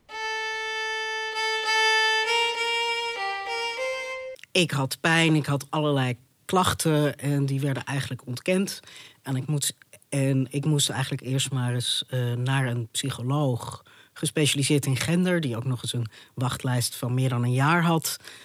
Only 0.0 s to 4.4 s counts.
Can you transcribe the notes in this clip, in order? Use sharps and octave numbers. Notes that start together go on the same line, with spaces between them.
A4
A4
A4
A#4
A#4
G4
A#4
C5